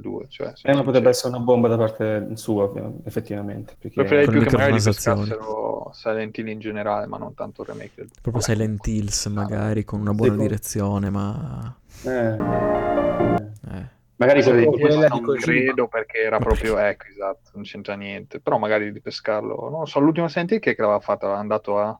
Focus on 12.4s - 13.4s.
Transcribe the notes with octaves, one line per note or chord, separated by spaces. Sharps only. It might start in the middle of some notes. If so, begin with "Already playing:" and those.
Already playing: A#2 F3 G#3 D4
D#5
F5
D5
A#2 F3 G#3 D4 F5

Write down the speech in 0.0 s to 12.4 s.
2. Cioè, Eh, ma potrebbe essere una bomba da parte sua, effettivamente. Perché... Preferirei Con più che magari pescassero Silent Hill in generale, ma non tanto il remake del Proprio Vabbè, Silent. Hills magari con una buona Secondo- direzione, ma... Eh,